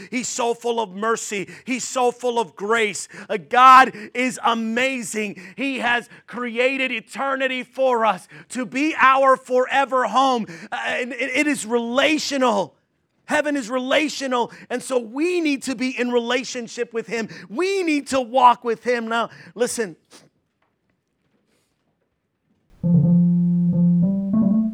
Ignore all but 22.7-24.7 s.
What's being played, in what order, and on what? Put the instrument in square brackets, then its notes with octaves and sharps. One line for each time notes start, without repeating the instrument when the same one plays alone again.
[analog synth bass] F3
D3
F3
F3
G3
A3
G3
A3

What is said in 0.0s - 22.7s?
He's so full of mercy. He's so full of grace. God is amazing. He has created eternity for us to be our forever home. Uh, and it is relational. Heaven is relational. And so we need to be in relationship with Him. We need to walk with Him. Now, listen.